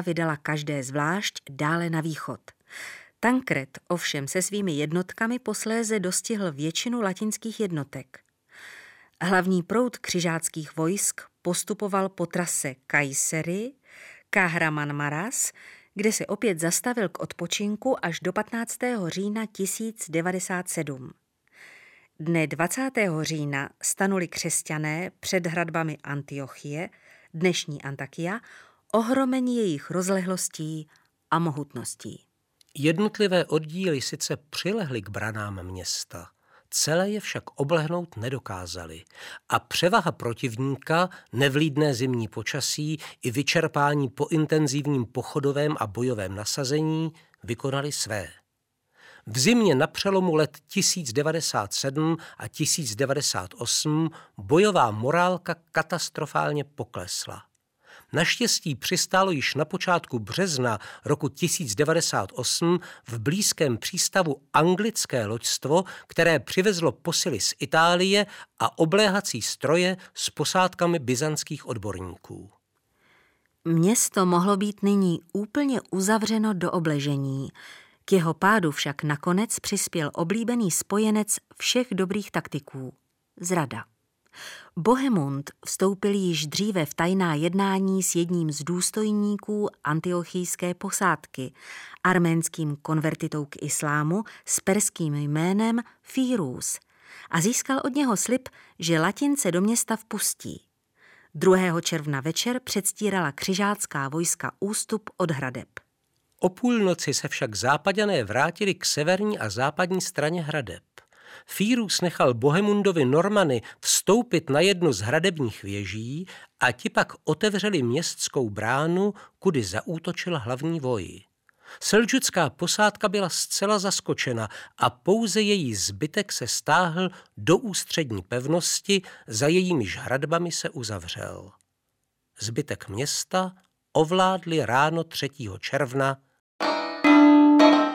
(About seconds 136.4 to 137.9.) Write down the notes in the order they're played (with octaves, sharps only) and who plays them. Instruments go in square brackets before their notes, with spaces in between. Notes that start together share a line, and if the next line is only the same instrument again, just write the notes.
[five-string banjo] E3 D4 D#4
[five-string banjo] G3 E4 [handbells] D4
[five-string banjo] F3 E4 D#5
C4